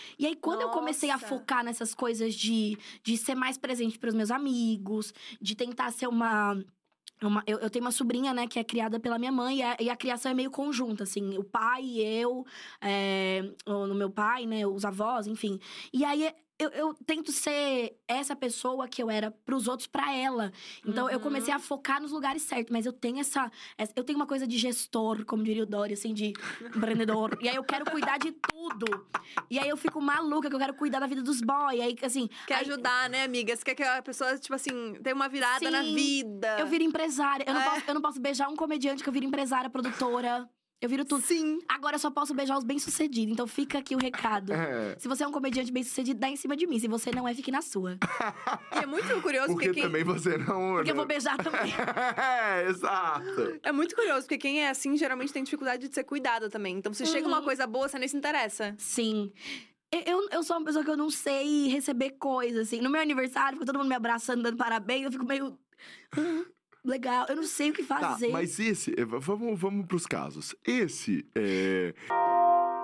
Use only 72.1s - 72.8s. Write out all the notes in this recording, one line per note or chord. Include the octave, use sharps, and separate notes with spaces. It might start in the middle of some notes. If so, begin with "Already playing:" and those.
Already playing: F3 G4 A#4 C5 D#5
C4 F4
F3